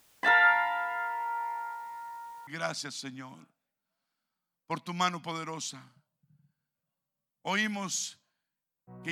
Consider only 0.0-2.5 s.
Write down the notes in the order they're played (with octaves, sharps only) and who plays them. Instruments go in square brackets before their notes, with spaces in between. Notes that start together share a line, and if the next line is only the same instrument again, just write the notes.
[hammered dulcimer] A#4 F5 A5 B5